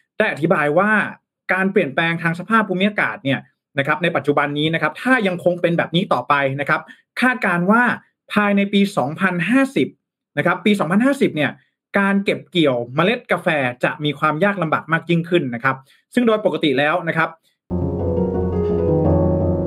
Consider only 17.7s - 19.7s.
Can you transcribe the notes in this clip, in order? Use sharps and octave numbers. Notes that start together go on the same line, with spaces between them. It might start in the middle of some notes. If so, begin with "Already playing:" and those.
Already playing: F2 F#3 C#5
C#3
F2 B4
F#3 A#4
F2 F#4
F#3 G#4
F2
B4
D#3
F2 C#5
F#3
F2